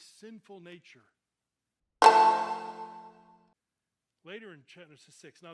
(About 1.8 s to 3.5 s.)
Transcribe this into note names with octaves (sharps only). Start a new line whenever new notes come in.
F3 A3 A5